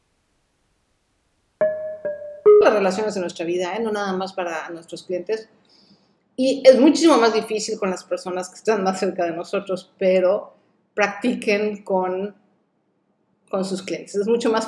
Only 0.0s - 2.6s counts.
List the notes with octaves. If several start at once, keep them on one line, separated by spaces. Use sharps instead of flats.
D#5
D5
G#4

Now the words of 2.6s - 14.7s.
las relaciones de nuestra vida, ¿eh? no nada más para nuestros clientes. Y es muchísimo más difícil con las personas que están más cerca de nosotros, pero practiquen con, con sus clientes. Es mucho más